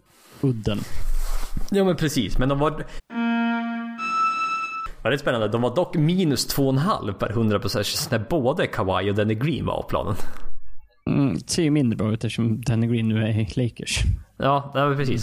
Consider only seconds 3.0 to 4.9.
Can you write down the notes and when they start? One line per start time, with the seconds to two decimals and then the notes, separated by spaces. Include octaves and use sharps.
3.11 A#3
4.00 E6